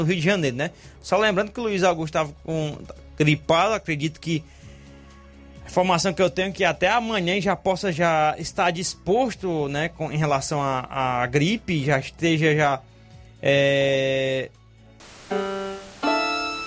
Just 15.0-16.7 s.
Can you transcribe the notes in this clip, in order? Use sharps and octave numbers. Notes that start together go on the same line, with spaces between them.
G3 G#4 F#5
D4 E4 A4 E5 F5 A5 E6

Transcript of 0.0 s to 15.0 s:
Rio de Janeiro, né? Só lembrando que o Luiz Augusto estava com gripado, acredito que a informação que eu tenho é que até amanhã já possa já estar disposto, né, com, em relação à gripe, já esteja já é,